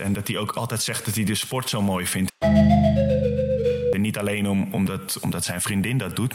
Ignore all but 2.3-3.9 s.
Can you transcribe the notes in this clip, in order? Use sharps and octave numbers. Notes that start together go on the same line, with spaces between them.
E2 C3 D#3 G#3 E5
E5
F5
E5
C#5
C5
B4
C5
C5
A#4
B4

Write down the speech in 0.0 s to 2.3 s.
En dat hij ook altijd zegt dat hij de sport zo mooi vindt.